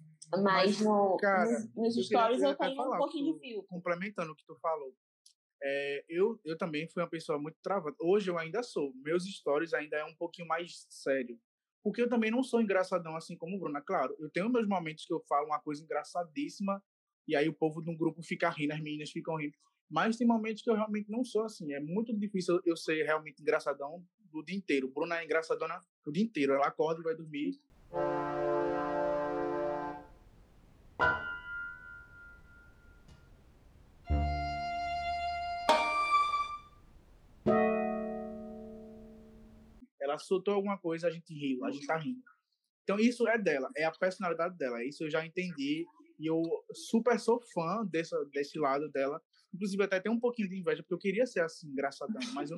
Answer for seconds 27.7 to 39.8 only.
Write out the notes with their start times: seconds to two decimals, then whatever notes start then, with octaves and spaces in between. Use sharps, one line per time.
27.92 D3 F3
31.00 B5 F6 F#6
34.10 D2 F5
35.69 D#4 D6
37.46 A3 F#4 D#5 E5